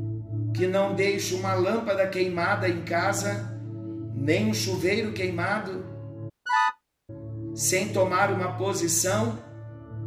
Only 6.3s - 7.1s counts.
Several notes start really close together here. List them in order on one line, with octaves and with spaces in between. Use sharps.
F#6 B5 A5 D#6